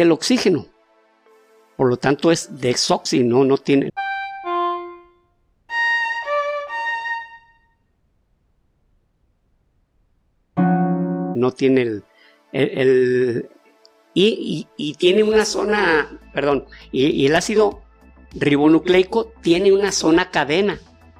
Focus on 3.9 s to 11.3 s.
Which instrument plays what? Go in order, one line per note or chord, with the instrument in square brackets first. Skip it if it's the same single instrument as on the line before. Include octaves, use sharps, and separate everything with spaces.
[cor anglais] G5
F4
[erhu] A#5
D5
A#5
[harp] F3 F#3 C#4 D#4 F#4